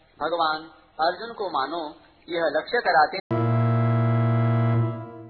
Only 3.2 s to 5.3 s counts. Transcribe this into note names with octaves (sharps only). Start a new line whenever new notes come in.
A#2 E4